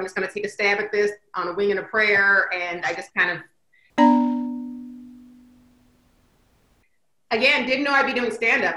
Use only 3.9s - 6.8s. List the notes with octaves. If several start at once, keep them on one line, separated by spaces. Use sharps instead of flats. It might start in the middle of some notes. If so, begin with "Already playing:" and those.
B3 D4 D5 A#5